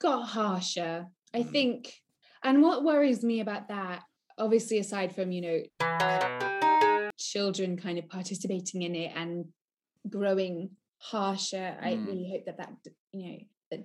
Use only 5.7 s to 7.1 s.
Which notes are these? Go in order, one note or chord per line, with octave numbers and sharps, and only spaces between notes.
E3
F#3
B2
G3
D#4
G#3